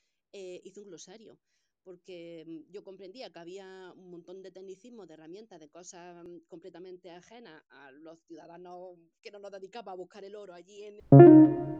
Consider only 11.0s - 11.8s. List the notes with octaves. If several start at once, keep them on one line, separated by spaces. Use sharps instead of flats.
C#3
F4
D#4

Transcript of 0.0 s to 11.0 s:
eh, hice un glosario, porque mm, yo comprendía que había un montón de tecnicismos, de herramientas, de cosas mm, completamente ajenas a los ciudadanos que no nos dedicamos a buscar el oro allí en,